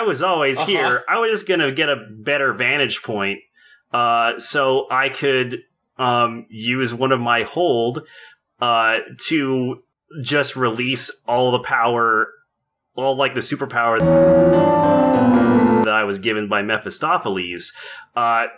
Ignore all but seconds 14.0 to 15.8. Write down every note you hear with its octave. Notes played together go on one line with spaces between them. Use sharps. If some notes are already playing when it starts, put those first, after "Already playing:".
Already playing: E2 E3 C#4
F3
G2 D4
G2 C4
A#2 B3
A#3
A#2
A3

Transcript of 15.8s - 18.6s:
that I was given by Mephistopheles, uh,